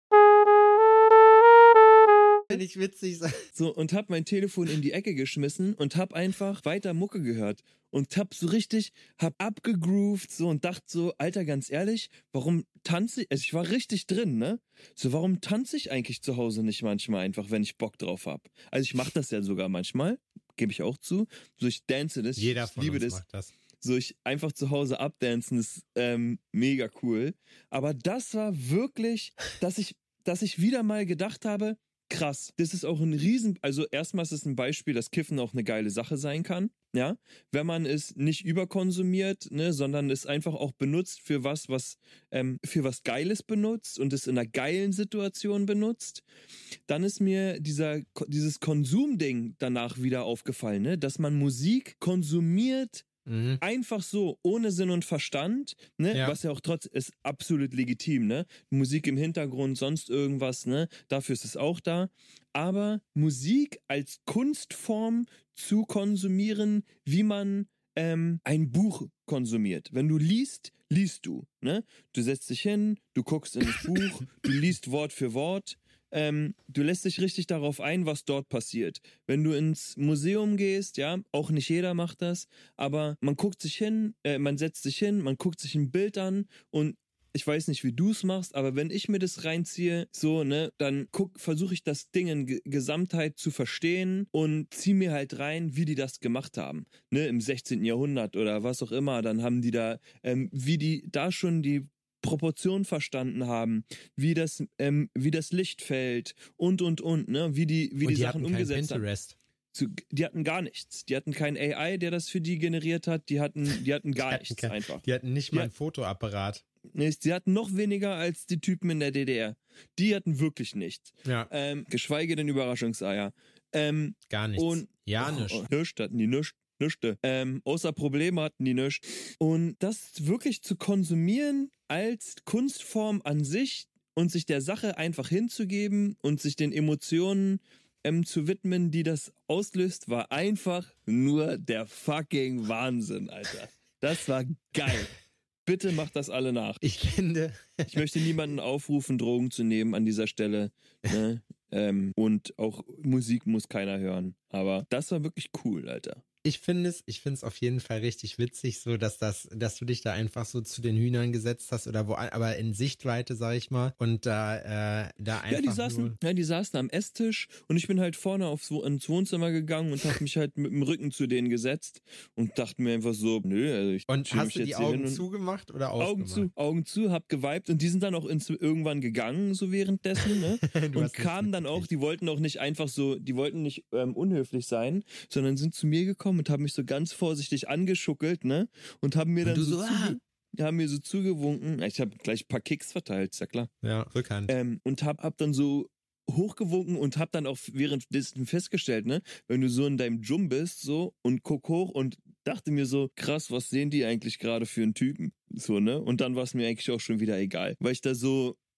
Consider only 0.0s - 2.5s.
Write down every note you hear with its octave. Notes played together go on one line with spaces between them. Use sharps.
G#4
G#4
A4
A4
A#4
A4
G#4